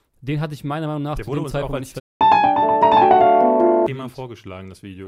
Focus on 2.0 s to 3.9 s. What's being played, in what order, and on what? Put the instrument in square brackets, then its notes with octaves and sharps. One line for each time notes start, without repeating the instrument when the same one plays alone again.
[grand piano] A5
G#5
[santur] D4 [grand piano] G5
[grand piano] A5
[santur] A3
[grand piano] A5
[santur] A3 [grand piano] A#5
[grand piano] A5
G#5
[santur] F#4 [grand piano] G5
[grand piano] F#5
[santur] D4 [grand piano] F5
[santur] B3
F4